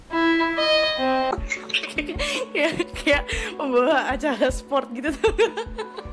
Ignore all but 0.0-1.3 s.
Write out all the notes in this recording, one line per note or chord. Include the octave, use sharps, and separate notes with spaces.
E4
D#5
C4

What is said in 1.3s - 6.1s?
kayak kayak membawa acara sport gitu tuh.